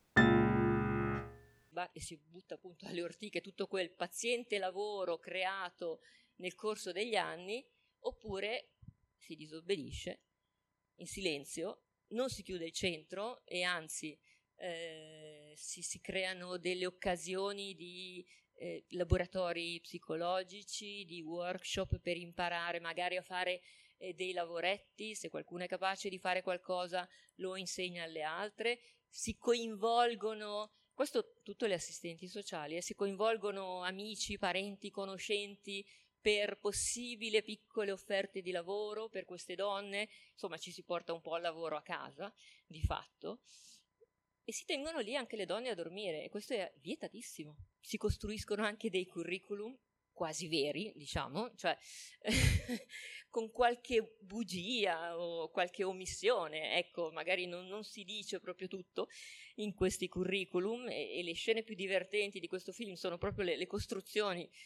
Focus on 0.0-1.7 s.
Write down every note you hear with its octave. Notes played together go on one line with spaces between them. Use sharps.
C#2 A#2 A6